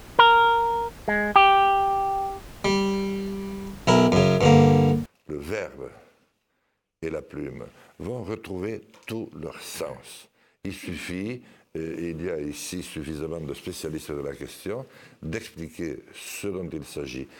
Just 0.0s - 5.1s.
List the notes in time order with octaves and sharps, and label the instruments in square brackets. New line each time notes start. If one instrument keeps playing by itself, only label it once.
[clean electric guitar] A#4
G#3
G4
[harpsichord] G3
B1 E4 A#4
F#2 C#3
G2 D3 A#3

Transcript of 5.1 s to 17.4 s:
le verbe et la plume vont retrouver tout leur sens. Il suffit, et il y a ici suffisamment de spécialistes de la question, d'expliquer ce dont il s'agit.